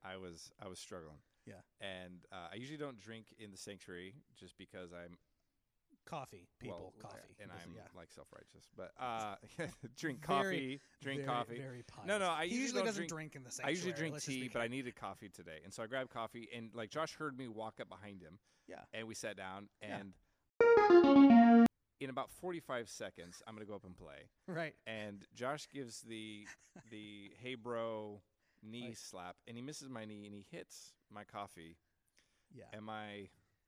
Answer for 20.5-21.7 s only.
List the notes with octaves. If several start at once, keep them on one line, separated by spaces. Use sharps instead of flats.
A#4
G#4
F4
C#4
C#4
A#3